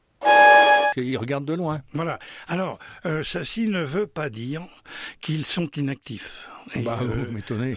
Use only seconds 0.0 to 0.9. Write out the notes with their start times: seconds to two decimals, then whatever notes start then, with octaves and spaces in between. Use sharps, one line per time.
0.25 D5 G#5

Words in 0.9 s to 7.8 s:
qu'ils regardent de loin. Voilà. Alors, euh, ceci ne veut pas dire qu'ils sont inactifs. Et, bah, euh, vous m'étonnez.